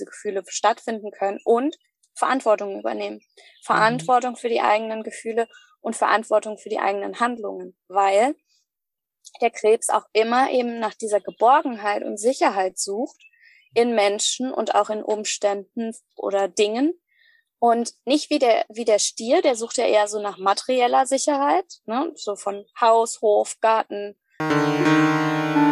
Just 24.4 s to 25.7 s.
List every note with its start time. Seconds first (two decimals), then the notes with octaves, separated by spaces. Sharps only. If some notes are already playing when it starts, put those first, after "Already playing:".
Already playing: D#3
24.50 D3
24.80 F4
24.85 D#3 D#4
25.56 D4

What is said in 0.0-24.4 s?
Gefühle stattfinden können und Verantwortung übernehmen. Verantwortung für die eigenen Gefühle und Verantwortung für die eigenen Handlungen, weil der Krebs auch immer eben nach dieser Geborgenheit und Sicherheit sucht in Menschen und auch in Umständen oder Dingen, und nicht wie der, wie der Stier, der sucht ja eher so nach materieller Sicherheit, ne? so von Haus, Hof, Garten,